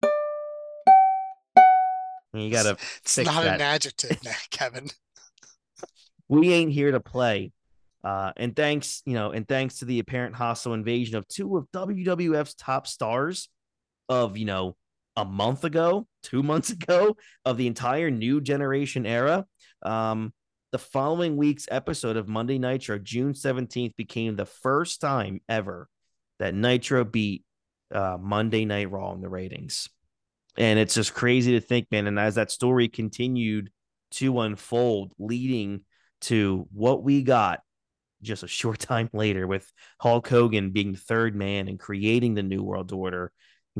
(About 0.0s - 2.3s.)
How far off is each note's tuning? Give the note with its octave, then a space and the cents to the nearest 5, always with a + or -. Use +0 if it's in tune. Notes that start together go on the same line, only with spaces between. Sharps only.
D5 +20
G5 -40
F#5 +20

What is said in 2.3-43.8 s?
You got to It's not that. an adjective, Kevin. we ain't here to play. Uh, and thanks, you know, and thanks to the apparent hostile invasion of two of WWF's top stars of, you know, a month ago, two months ago of the entire new generation era. Um, the following week's episode of Monday Nitro, June 17th, became the first time ever that Nitro beat uh, Monday Night Raw in the ratings. And it's just crazy to think, man. And as that story continued to unfold, leading to what we got just a short time later with Hulk Hogan being the third man and creating the New World Order. You